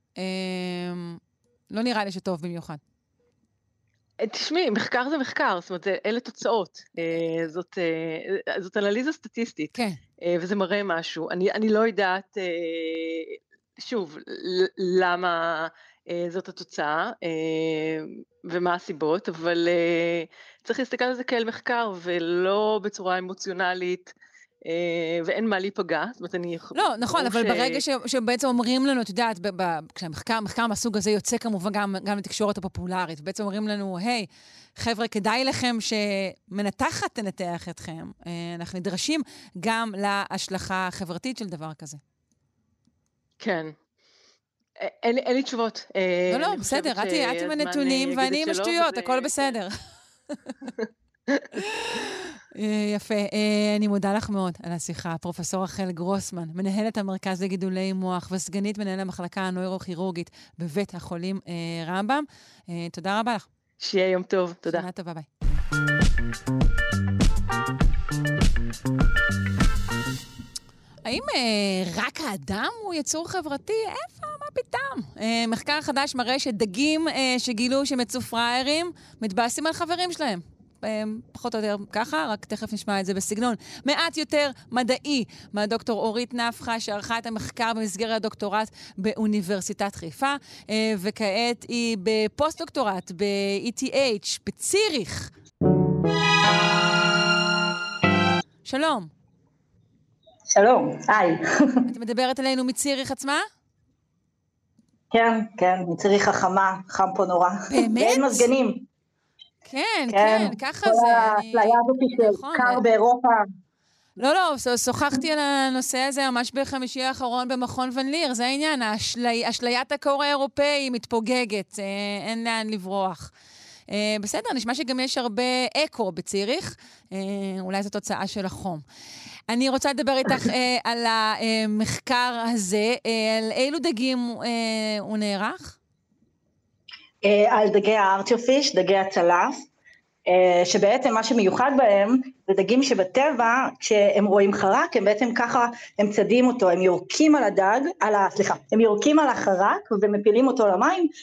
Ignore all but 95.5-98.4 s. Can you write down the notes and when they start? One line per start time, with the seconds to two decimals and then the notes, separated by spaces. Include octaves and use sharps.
95.61 F2 D3 F#3
96.04 E3 G#4 G#5 B5 D#6
96.44 F3 G#3 F6
98.04 G2 F3 E5 G5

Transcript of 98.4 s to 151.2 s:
שלום. שלום, היי. את מדברת אלינו מציריך עצמה? כן, כן, מציריך החמה, חם פה נורא. באמת? ואין מזגנים. כן, כן, ככה זה. כל האפליה הזאת נכון, של קר אה. באירופה. לא, לא, שוחחתי על הנושא הזה ממש בחמישי האחרון במכון ון ליר, זה העניין, האשלי, אשליית הקור האירופאי מתפוגגת, אה, אין לאן לברוח. אה, בסדר, נשמע שגם יש הרבה אקו בציריך, אה, אולי זו תוצאה של החום. אני רוצה לדבר איתך אה, על המחקר הזה, אה, על אילו דגים אה, הוא נערך? אה, על דגי הארטיופיש, דגי הצלף, אה, שבעצם מה שמיוחד בהם זה דגים שבטבע כשהם רואים חרק הם בעצם ככה הם צדים אותו, הם יורקים על הדג, על ה... סליחה, הם יורקים על החרק ומפילים אותו למים